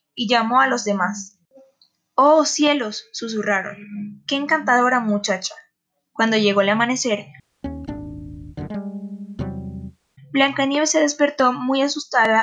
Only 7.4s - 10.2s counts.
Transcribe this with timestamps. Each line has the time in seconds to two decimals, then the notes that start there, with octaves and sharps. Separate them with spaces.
7.64 D#2 C#4
7.87 D#1 G#1 D4
8.57 F1 A#1 F#2 D3
8.70 G3 G#3
9.39 E2 C3 F#3 G3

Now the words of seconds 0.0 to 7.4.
y llamó a los demás. ¡Oh cielos! susurraron. ¡Qué encantadora muchacha! Cuando llegó el amanecer,